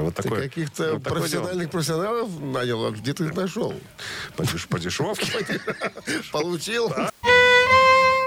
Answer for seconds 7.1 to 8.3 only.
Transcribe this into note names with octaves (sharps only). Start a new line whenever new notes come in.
B4
C5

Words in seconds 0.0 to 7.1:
Вот Ты такое. каких-то профессиональных профессионалов нанял, а где ты их нашел? По деш- по дешевке. Получил,